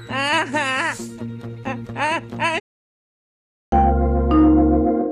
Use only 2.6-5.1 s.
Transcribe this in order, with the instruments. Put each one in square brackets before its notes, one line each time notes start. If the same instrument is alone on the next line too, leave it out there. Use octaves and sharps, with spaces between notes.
[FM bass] C#2 [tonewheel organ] A#3 C4 F4 [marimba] G5
[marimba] D#4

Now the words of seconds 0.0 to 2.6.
啊！啊！啊！啊！